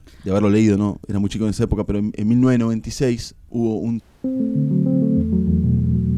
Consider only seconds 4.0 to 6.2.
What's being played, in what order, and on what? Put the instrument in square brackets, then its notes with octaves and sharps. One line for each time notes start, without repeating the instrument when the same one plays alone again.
[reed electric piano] C4
A3
D3
F#3
C4
A3
E2
F#3
E2
B2
E2
F#3